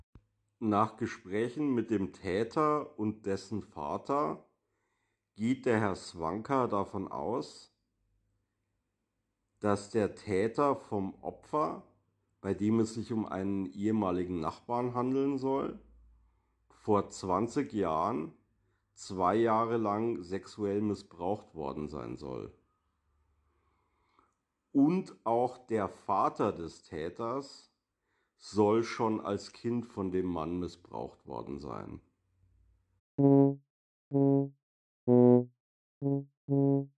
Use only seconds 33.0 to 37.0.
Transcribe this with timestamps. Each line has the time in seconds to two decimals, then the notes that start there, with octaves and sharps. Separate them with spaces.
33.19 C#3
34.13 C#3
35.08 B2
36.02 C#3
36.49 C#3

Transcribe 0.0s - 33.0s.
Nach Gesprächen mit dem Täter und dessen Vater geht der Herr Swanka davon aus, dass der Täter vom Opfer, bei dem es sich um einen ehemaligen Nachbarn handeln soll, vor 20 Jahren zwei Jahre lang sexuell missbraucht worden sein soll. Und auch der Vater des Täters soll schon als Kind von dem Mann missbraucht worden sein.